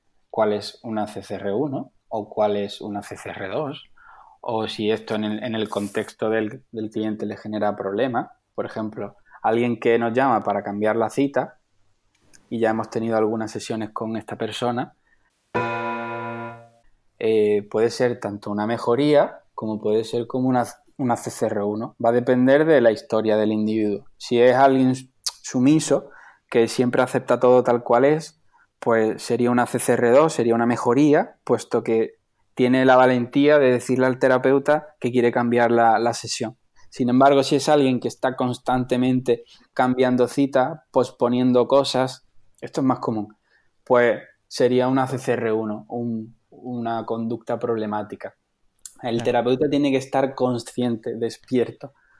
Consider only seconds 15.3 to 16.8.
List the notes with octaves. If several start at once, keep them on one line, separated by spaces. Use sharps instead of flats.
A#2 B4